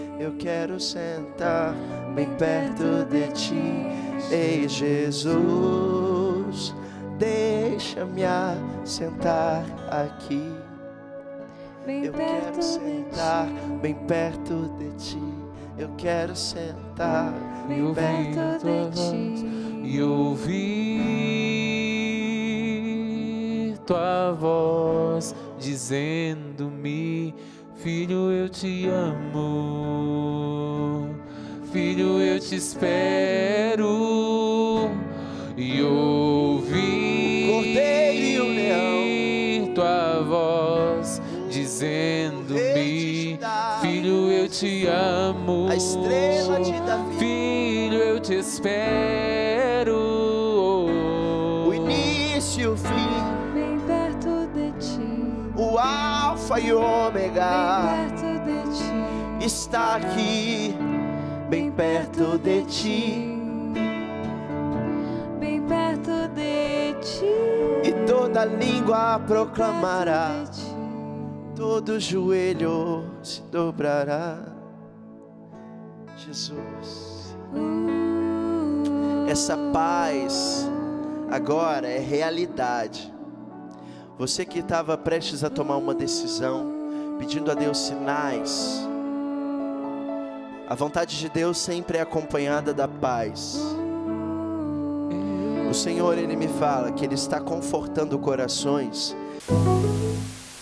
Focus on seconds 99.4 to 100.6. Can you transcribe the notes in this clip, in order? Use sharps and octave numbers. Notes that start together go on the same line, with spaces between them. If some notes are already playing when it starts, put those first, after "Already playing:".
G#1 G#2 E3 B4
F#4
G#4
A4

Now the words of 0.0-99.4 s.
Eu quero sentar bem perto de ti. Ei, Jesus, deixa-me assentar aqui. bem Eu quero sentar bem perto de ti. Eu quero sentar E ouvir perto de ti, E ouvir tua voz dizendo-me: Filho, eu te amo, filho, eu te espero. E ouvir Cordeiro e o leão. tua voz dizendo-me. Filho, eu te amo. A estrela de Davi. Filho, eu te espero. o início e o fim, bem perto de ti, o Alfa e o bem Ômega. perto de ti, está aqui, bem perto de ti, bem perto de ti, e toda língua proclamará, perto de ti. Todo joelho se dobrará. Jesus, essa paz agora é realidade. Você que estava prestes a tomar uma decisão, pedindo a Deus sinais, a vontade de Deus sempre é acompanhada da paz. O Senhor, Ele me fala que Ele está confortando corações.